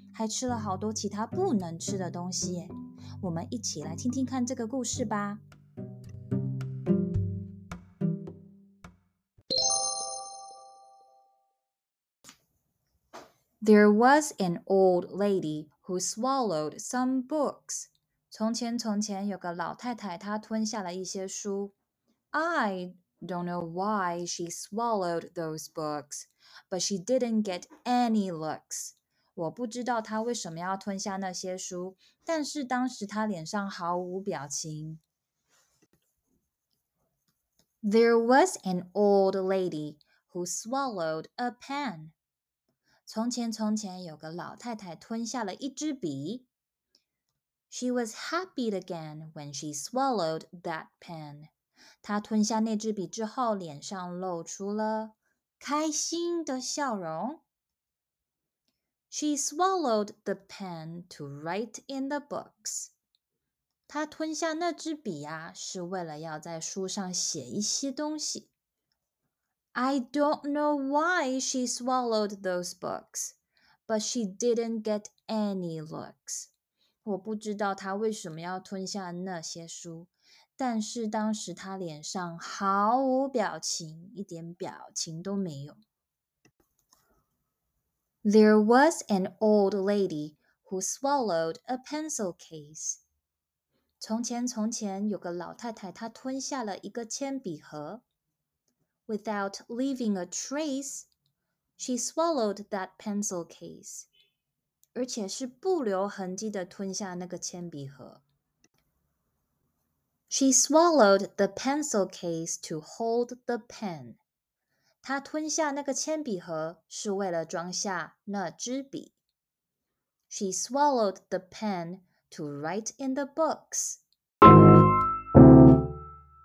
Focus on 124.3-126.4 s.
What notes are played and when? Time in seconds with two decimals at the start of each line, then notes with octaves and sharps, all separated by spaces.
124.42 G#1 G#2 E3 G#3 C6 E6
125.35 D2 C3 E3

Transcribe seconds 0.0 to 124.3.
还吃了好多其他不能吃的东西耶！我们一起来听听看这个故事吧。There was an old lady who swallowed some books. 从前，从前有个老太太，她吞下了一些书。I don't know why she swallowed those books, but she didn't get any looks. 我不知道她为什么要吞下那些书，但是当时她脸上毫无表情。There was an old lady who swallowed a pen. 从前，从前有个老太太吞下了一支笔。She was happy again when she swallowed that pen. 她吞下那支笔之后，脸上露出了开心的笑容。She swallowed the pen to write in the books. 她吞下那支笔啊，是为了要在书上写一些东西。I don't know why she swallowed those books, but she didn't get any looks. 我不知道她为什么要吞下那些书，但是当时她脸上毫无表情，一点表情都没有。There was an old lady who swallowed a pencil case. 从前，从前有个老太太，她吞下了一个铅笔盒。Without leaving a trace, she swallowed that pencil case. 而且是不留痕迹的吞下那个铅笔盒。She swallowed the pencil case to hold the pen. 她吞下那个铅笔盒是为了装下那支笔。She swallowed the pen to write in the books.